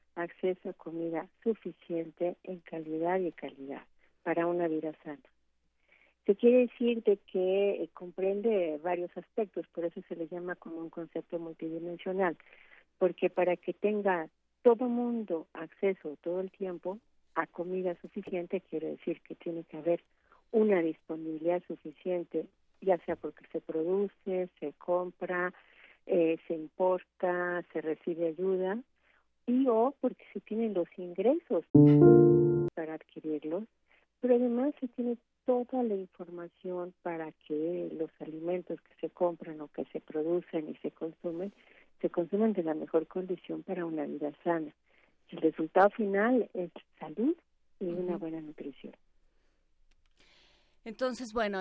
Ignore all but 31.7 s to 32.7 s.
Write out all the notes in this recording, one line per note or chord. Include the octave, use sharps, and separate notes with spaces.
D3
A#3 F4